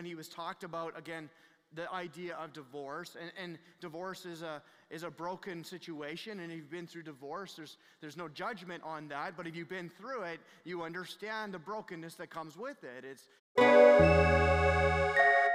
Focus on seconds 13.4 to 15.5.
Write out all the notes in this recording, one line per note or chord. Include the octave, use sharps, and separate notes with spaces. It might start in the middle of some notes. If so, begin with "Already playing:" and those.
B3 D4 G#4 B4 C#5 F#5
E2 E7
F5 A#6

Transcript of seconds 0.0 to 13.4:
he was talked about, again, the idea of divorce. And, and, divorce is a, is a broken situation. And if you've been through divorce, there's, there's no judgment on that. But if you've been through it, you understand the brokenness that comes with it. It's,